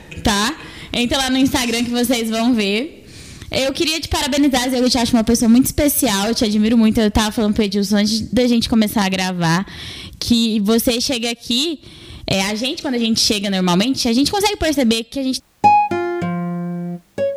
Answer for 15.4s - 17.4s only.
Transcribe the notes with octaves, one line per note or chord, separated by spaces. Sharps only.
G#5
F4
F3
C#5